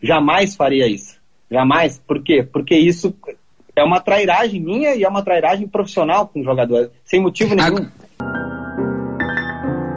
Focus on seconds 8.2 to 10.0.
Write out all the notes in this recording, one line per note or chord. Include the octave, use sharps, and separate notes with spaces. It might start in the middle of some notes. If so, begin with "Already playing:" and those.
Already playing: E2 C3 G3 A#3 F6
E2 G6
C3 G3 A#3
E2 A6
G6
A6
A6
D3 F3 C4